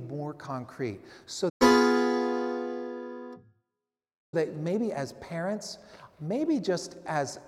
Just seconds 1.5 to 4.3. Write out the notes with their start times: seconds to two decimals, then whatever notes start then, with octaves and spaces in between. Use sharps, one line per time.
1.61 B3 F4 G#4 B4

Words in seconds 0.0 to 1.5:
more concrete so